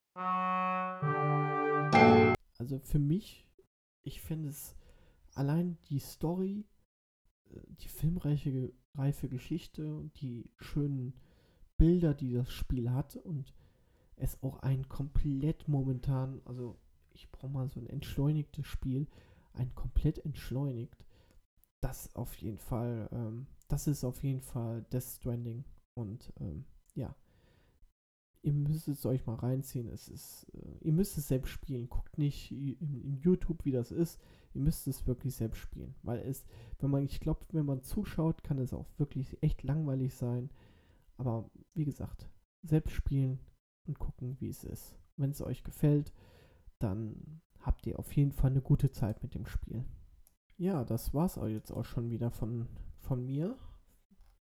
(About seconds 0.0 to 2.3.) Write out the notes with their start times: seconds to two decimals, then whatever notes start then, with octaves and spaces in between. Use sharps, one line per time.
0.17 F#3
1.02 D3 G4
1.93 A#1 G2 F#4 A4 G5 C7